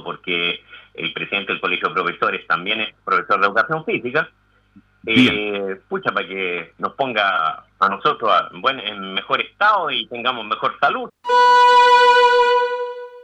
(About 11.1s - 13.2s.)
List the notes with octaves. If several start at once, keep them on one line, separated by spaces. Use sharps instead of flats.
B4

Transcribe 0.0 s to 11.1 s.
porque el presidente del Colegio de Profesores también es profesor de educación física, eh, pucha, para que nos ponga a nosotros a- bueno, en mejor estado y tengamos mejor salud,